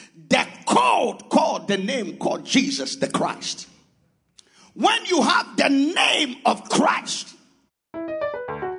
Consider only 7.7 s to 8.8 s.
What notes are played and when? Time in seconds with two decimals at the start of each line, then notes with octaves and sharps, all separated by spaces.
7.94 E4
8.08 D#5
8.21 D5
8.34 B4
8.48 D2
8.62 F#4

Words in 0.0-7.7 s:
the code called the name called Jesus the Christ. When you have the name of Christ,